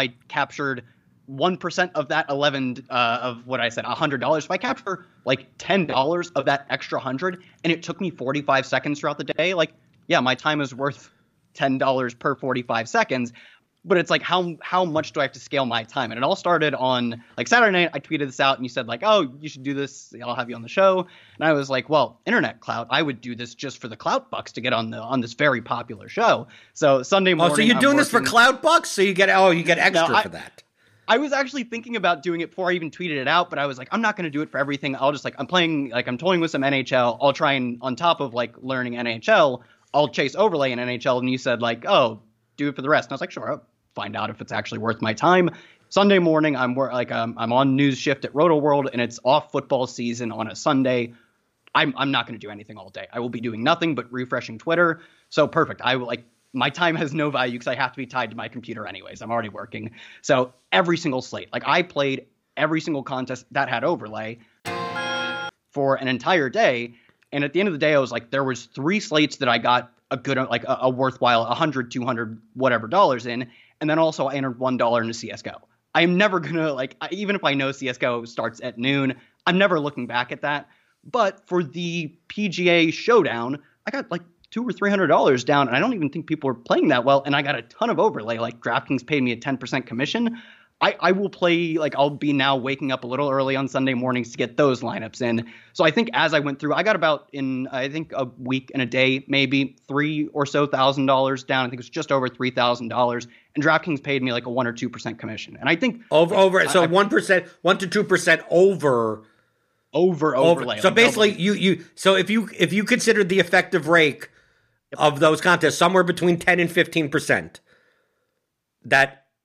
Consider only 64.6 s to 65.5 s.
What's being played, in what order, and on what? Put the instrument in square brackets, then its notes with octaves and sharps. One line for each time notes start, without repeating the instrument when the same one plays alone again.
[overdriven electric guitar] E2 C5 [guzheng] A#2 F3
[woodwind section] G#5 [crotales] F6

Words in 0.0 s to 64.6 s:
I captured one percent of that eleven uh, of what I said, hundred dollars. If I capture like ten dollars of that extra hundred, and it took me forty five seconds throughout the day, like yeah, my time is worth ten dollars per forty five seconds but it's like how how much do I have to scale my time? And it all started on like Saturday night. I tweeted this out, and you said like, "Oh, you should do this. I'll have you on the show." And I was like, "Well, internet clout. I would do this just for the clout bucks to get on the on this very popular show." So Sunday morning. Oh, so you're doing this for clout bucks? So you get oh, you get extra no, I, for that. I was actually thinking about doing it before I even tweeted it out, but I was like, I'm not going to do it for everything. I'll just like I'm playing like I'm toying with some NHL. I'll try and on top of like learning NHL, I'll chase overlay in NHL. And you said like, oh, do it for the rest. And I was like, sure, find out if it's actually worth my time. Sunday morning, I'm like um, I'm on news shift at Roto World, and it's off football season on a Sunday. I'm I'm not going to do anything all day. I will be doing nothing but refreshing Twitter. So perfect. I will like my time has no value because I have to be tied to my computer anyways. I'm already working. So every single slate, like I played every single contest that had overlay